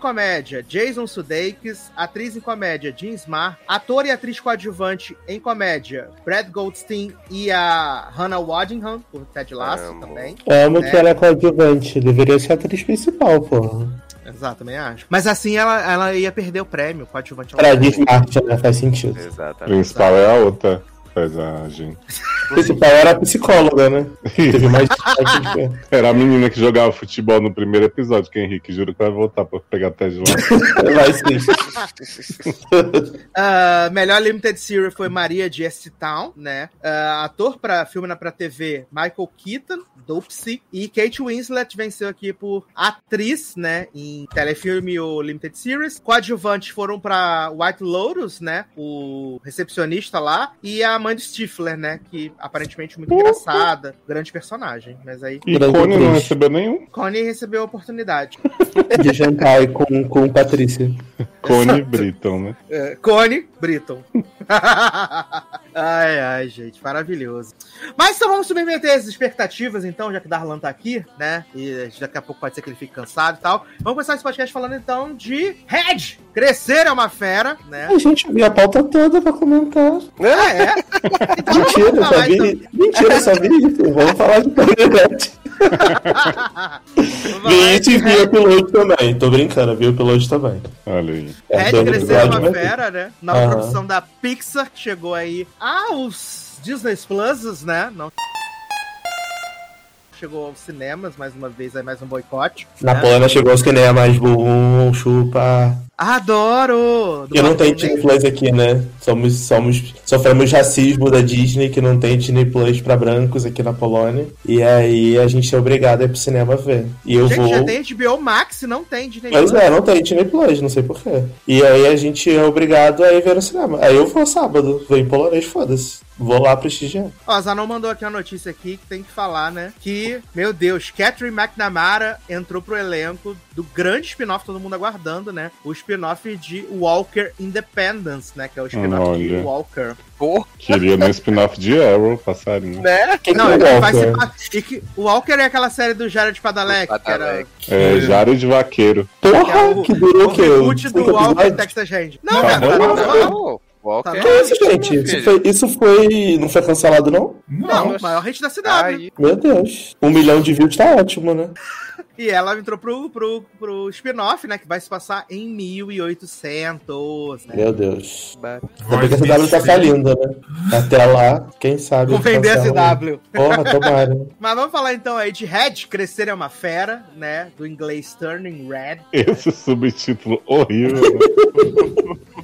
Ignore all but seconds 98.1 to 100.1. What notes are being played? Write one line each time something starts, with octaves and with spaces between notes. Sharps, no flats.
A#5
A5
G#5
F5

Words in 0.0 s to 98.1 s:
comédia, Jason Sudeikis. Atriz em comédia, Jean Smart. Ator e atriz coadjuvante em comédia, Brad Goldstein e a Hannah Waddingham por Ted Lasso Amo. também. Amo É. que ela é coadjuvante, deveria ser a atriz principal, porra. Exato, também acho. Mas assim ela, ela ia perder o prêmio, coadjuvante. Pra Dismart, né? Faz sentido. Exatamente. Principal é a outra. A gente. principal era a psicóloga, né? Teve mais Era a menina que jogava futebol no primeiro episódio, que Henrique juro que vai voltar pra pegar até de lá. Vai sim. Ah, melhor Limited Series foi Maria de S Town, né? Ah, ator para filme na pra TV, Michael Keaton, Dopsy. E Kate Winslet venceu aqui por atriz, né? Em telefilme ou Limited Series. Coadjuvantes foram pra White Lotus, né? O recepcionista lá. E a mãe do Stifler, né? Que aparentemente muito engraçada. Grande personagem. Mas aí, E Cone não recebeu nenhum. Connie recebeu a oportunidade. De jantar aí com, com Patrícia. Cone Britton, né? É, Cone Britton. ai, ai, gente, maravilhoso. Mas então vamos submeter as expectativas, então, já que Darlan tá aqui, né? E daqui a pouco pode ser que ele fique cansado e tal. Vamos começar esse podcast falando então de Red! Crescer é uma fera, né? A gente viu a pauta toda pra comentar. Ah, é? Então vamos Mentira, só falar, vi. então. Mentira, só vi isso. Vamos falar de isso e vi Red. o piloto também. Tô brincando, vi o piloto também. Olha aí. É, Red dois Crescer é uma fera, né? Na Aham. Produção da Pixar, que chegou aí aos Disney Pluses, né? Não